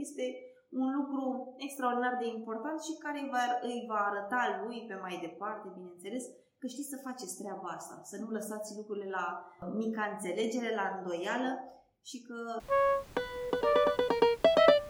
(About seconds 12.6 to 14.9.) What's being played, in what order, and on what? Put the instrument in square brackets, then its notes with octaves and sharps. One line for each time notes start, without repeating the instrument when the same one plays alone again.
[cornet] C#5
[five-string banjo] B4
B4
[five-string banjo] A#4 [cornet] D5
[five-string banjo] B4
B4
B4
A#4
A#4
E5
[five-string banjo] D#5 [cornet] E5
[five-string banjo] D5